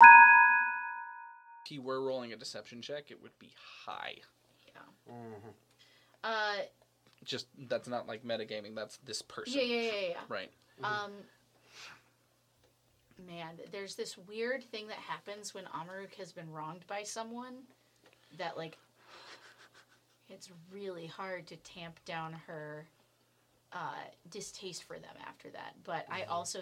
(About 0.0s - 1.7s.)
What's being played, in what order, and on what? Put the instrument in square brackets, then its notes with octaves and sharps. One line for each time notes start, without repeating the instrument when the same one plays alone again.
[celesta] A#5 B5 F#6 G#6 D#7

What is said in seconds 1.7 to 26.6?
he were rolling a deception check, it would be high. Yeah. Mm-hmm. Uh. Just that's not like metagaming. That's this person. Yeah. Yeah. Yeah. Yeah. Right. Um, man, there's this weird thing that happens when Amaruk has been wronged by someone that, like, it's really hard to tamp down her uh, distaste for them after that. But I also